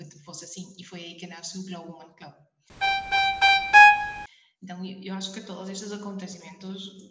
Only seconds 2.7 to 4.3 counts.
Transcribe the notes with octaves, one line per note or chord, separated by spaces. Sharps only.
G5
G5
G5
G#5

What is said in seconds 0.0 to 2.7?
Que fosse assim. E foi aí que nasce o Glow Woman Club.